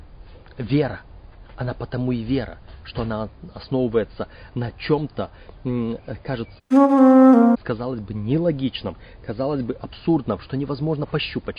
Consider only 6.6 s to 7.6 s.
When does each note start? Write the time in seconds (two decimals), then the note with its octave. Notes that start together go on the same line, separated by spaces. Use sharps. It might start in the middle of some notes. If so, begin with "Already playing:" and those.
6.71 C4
6.76 C#4
6.89 C#4
6.98 C4
7.34 A#3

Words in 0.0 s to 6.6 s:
Вера– она потому и вера, что она основывается на чем-то, кажется,